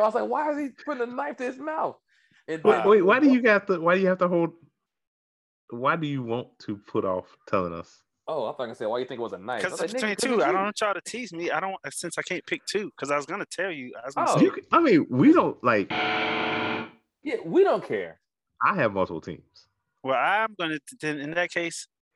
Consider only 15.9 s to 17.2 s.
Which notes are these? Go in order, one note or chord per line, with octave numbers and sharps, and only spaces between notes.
A#3 D#4 E4 F#4 A4 F#5